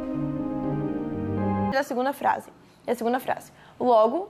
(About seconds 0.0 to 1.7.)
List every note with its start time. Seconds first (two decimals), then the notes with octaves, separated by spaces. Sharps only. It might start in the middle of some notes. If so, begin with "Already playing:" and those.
Already playing: C4 D#4
0.15 D3
0.40 G#3
0.63 D3 D#4 G4
0.88 A#3
1.13 G2
1.37 G3 G#4 C5